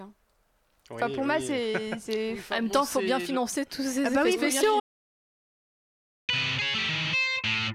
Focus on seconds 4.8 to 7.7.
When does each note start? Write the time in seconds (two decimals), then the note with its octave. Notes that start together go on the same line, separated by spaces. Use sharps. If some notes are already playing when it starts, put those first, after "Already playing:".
6.30 C3 B4
6.59 G#4 C#5
6.74 A3 G4
6.89 D#3 E3
7.13 C5
7.44 A2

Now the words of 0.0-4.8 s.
Hein. Enfin, Oui, pour moi, oui. c'est, c'est... Enfin, en même temps, il faut bien le- financer tous ces Ah bah oui, spéciaux.